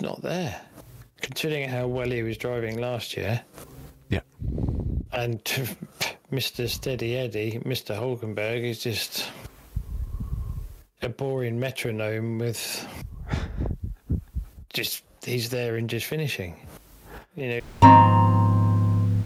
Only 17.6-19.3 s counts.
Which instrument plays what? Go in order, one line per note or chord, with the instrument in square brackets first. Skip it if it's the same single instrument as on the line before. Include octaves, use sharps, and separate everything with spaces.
[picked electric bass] G#2 F3 B3 [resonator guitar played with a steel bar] D#3 C4 A#5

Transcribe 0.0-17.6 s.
not there. Considering how well he was driving last year, Yeah, and Mr. Steady Eddie, Mr. Hulkenberg, is just a boring metronome with just he's there and just finishing. You know,